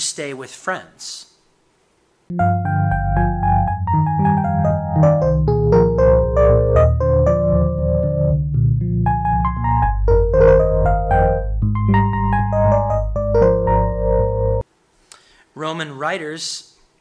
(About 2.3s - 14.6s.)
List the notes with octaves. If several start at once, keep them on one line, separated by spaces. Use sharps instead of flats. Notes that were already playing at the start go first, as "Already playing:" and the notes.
Already playing: F3
G2 F5
D3 G5
G#1 G5
F3 G#5
G2 G#5
F2 G#5
A#5
D#3
G#5
G3
G#5
G5
F2 F5
D#5
F2
D#3
D5
C2 C5
A#2 G#4
F3 A#4
C2 C5
C2
D5
A#2
D#2 D#5
D3 C5
F3 D5
D#2
D#2
D3
C2
A#2
F3
C2 G#5
G#5
C2
C6
A#2
A#5
G1 G#5
F2 A#4
D#3 C5
A#4
C5
G1 D#5
G1 F5
F2 G5
G#1
G#2
C6
G3
A#5
G#1 A#5
G#5
G#1
D#5
G#2
D5
G#1 D#5
G#2 D5
A#4
F3 C5
G#1 A#5
G#1
G#2